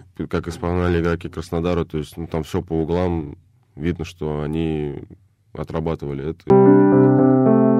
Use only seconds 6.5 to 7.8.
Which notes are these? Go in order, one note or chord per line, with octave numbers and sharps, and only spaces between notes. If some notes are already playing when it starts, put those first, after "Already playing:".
Already playing: C3 G3
D4
C3
C3
A3